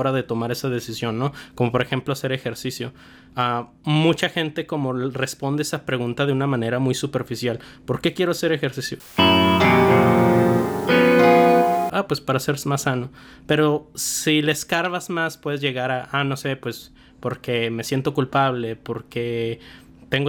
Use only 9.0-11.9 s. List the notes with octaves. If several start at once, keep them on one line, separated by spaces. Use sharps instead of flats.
F#2 A2 E4
E2 B2 D3 G#3 G4
B1 A#2 F3
F3 B3 C#4 B4
F4 G#4